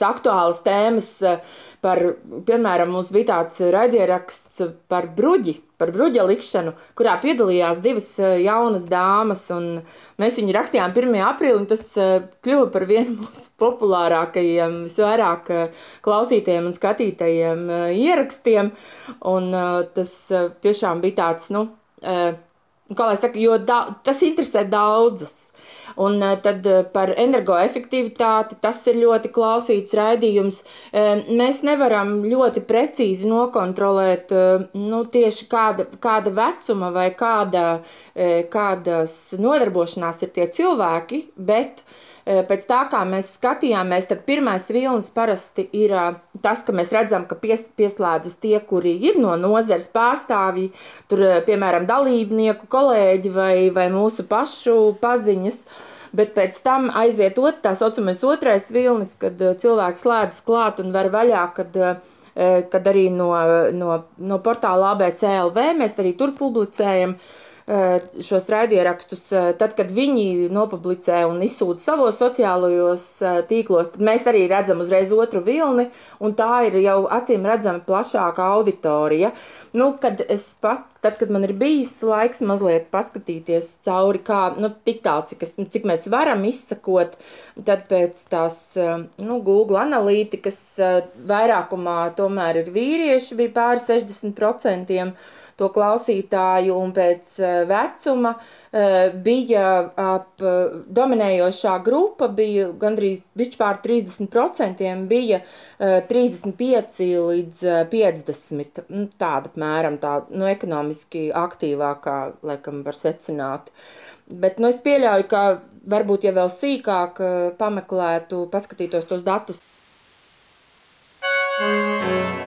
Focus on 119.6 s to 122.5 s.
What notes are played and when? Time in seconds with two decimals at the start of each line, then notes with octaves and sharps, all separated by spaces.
121.23 C#5 F#5
121.60 G#3 C5
122.01 F#2 B2 F#3 A3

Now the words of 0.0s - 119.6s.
aktuālas tēmas par, piemēram, mums bija tāds raidieraksts par bruģi, par bruģa likšanu, kurā piedalījās divas jaunas dāmas, mēs viņu rakstījām 1. aprīlī, un tas kļuva par vienu no mūsu populārākajiem, visvairāk klausītajiem un skatītajiem ierakstiem, un tas tiešām bija tāds, nu, kā lai saka, jo da, tas interesē daudzus. Un tad par energoefektivitāti tas ir ļoti klausīts raidījums. Mēs nevaram ļoti precīzi nokontrolēt nu, tieši kāda, kāda vecuma vai kāda, kādas nodarbošanās ir tie cilvēki, bet Eh, pēc tā, kā mēs skatījāmies, tad pirmais vilnis parasti ir eh, tas, ka mēs redzam, ka pies, pieslēdzas tie, kuri ir no nozares pārstāvji, tur, eh, piemēram, dalībnieku, kolēģi vai, vai mūsu pašu paziņas. Bet pēc tam aiziet ot, tā saucamais otrais vilnis, kad cilvēks slēdzas klāt un var vaļā, kad, kad arī no, no, no portāla ABCLV mēs arī tur publicējam uh, Eh, šos raidierakstus, eh, tad, kad viņi nopublicē un izsūta savos sociālajos eh, tīklos, tad mēs arī redzam uzreiz otru vilni, un tā ir jau acīm redzama plašāka auditorija. Nu, kad es pat, tad, kad man ir bijis laiks mazliet paskatīties cauri, kā, nu, tik tālu, cik, es, cik mēs varam izsakot, tad pēc tās, nu, Google analītikas vairākumā tomēr ir vīrieši, bija pāri 60% to klausītāju, un pēc eh, vecuma eh, bija ap eh, dominējošā grupa, bija gandrīz pār 30%, bija 35 līdz 50. Nu, tāda apmēram tā nu, ekonomiski aktīvākā, laikam, var secināt. Bet nu, es pieļauju, ka varbūt, ja vēl sīkāk pameklētu, paskatītos tos datus,